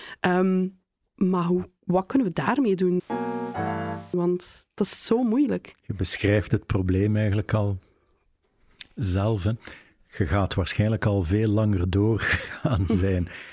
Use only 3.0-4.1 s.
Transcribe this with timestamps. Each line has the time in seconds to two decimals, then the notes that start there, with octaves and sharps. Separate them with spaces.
3.10 B2 F#3 A#3 G#5
3.54 G2 E3 A3 F#5
3.66 F5
3.77 F5